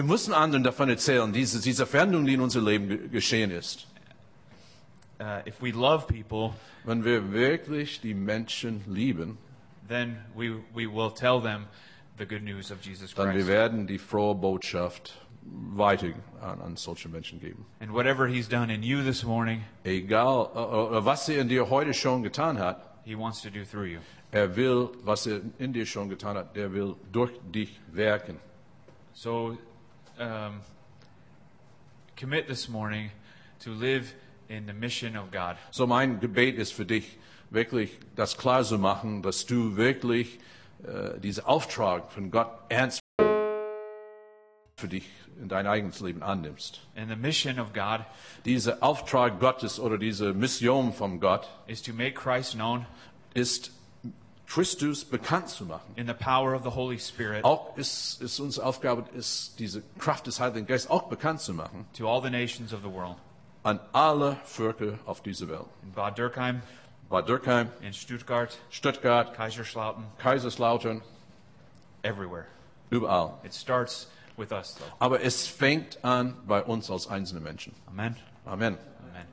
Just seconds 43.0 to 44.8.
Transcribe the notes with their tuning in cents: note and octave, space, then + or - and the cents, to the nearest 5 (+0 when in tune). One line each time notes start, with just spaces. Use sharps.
G#3 +40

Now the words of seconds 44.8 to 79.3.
für dich in dein eigenes Leben annimmst. And the mission of God Dieser Auftrag Gottes oder diese Mission von Gott is to make Christ known ist, Christus bekannt zu machen. in the power of the Holy Spirit Auch ist, ist unsere Aufgabe, ist diese Kraft des Heiligen Geistes auch bekannt zu machen to all the nations of the world. an alle Völker auf dieser Welt. In Bad Dürkheim, Bad Dürkheim, in Stuttgart, Stuttgart, Kaiserslautern, Kaiserslautern, everywhere. überall. It starts with us, though. Aber es fängt an bei uns als einzelne Menschen. Amen. Amen. Amen.